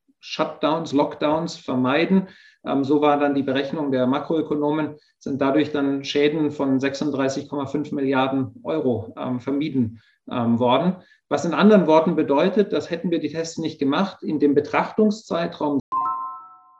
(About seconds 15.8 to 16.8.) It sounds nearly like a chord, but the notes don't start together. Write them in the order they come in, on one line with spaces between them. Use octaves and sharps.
C6 A#5 F#5 E6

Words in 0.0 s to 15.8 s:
Shutdowns, Lockdowns vermeiden, ähm, so war dann die Berechnung der Makroökonomen, sind dadurch dann Schäden von 36,5 Milliarden Euro ähm, vermieden ähm, worden. Was in anderen Worten bedeutet, dass hätten wir die Tests nicht gemacht, in dem Betrachtungszeitraum